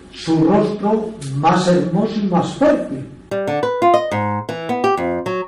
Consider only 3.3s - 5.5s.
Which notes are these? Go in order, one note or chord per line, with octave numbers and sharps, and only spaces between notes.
G3
D3
B4
F4
D#5
G#2
E3
B3
G4
F2
F#3